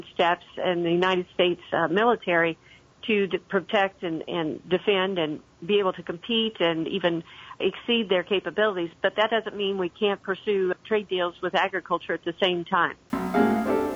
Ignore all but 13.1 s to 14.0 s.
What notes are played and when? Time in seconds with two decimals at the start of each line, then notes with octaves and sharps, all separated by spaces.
13.13 B1
13.34 A2 G#3 A#3 F#4 G#4 F5
13.66 C4 D4 G4 A4